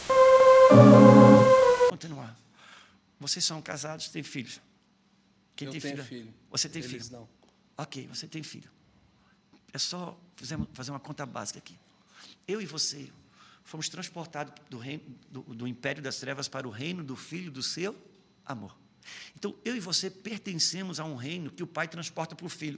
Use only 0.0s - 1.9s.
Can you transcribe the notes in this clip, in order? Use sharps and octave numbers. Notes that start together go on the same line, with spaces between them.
C5
C5
B2 G#3 C#4 D5
C5
C5
C5
B4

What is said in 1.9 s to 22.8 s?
continuar. Vocês são casados, têm filhos. Quem Eu tem tenho filho? filho. Você tem Eles filho? não. Ok, você tem filho. É só fazer uma conta básica aqui. Eu e você fomos transportados do, reino, do, do império das trevas para o reino do Filho do seu amor. Então, eu e você pertencemos a um reino que o pai transporta para o filho.